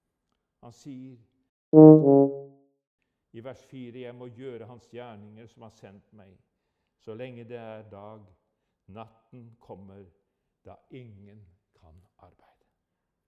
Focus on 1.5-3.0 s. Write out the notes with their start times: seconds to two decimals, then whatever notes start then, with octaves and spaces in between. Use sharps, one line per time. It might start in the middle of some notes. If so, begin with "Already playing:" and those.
1.74 D#3
2.03 C#3